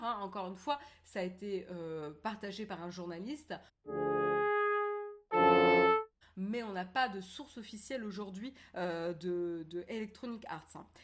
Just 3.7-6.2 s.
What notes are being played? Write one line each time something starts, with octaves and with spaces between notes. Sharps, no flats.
D2 D3 F3 G#4
F#2 D3 F3 A4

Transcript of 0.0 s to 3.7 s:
Hein. Encore une fois, ça a été partagé par un journaliste,